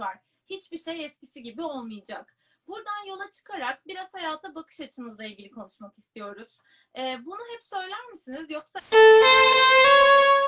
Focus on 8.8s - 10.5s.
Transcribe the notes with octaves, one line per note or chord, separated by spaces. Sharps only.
A4
C5
C5
C#5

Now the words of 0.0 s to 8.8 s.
var. Hiçbir şey eskisi gibi olmayacak. Buradan yola çıkarak biraz hayata bakış açınızla ilgili konuşmak istiyoruz. E, bunu hep söyler misiniz? Yoksa